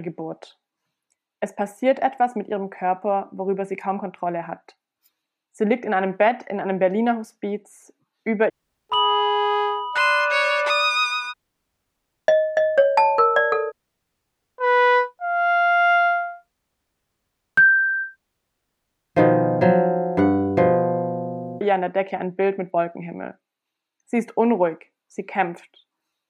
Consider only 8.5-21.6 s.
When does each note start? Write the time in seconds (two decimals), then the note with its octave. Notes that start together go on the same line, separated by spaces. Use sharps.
8.92 G#4 B5 D#6 F#7
9.96 D5 C6 F#6 D#7 E7
10.31 C#5
10.67 D#6
12.28 D#5
12.57 D#5
12.78 C#5
12.97 A5
13.18 A#4
13.36 D5
13.52 A4
14.61 B4
15.22 F5
17.57 G6
19.16 B2 D#3 F3
19.61 F3 F#3
20.17 G2 F#5
20.57 B2 F3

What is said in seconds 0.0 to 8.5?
Geburt. Es passiert etwas mit ihrem Körper, worüber sie kaum Kontrolle hat. Sie liegt in einem Bett in einem Berliner Hospiz, über